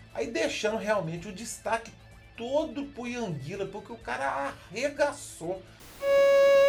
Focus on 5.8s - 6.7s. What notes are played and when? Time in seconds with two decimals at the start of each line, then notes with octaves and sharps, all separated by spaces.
6.04 C#5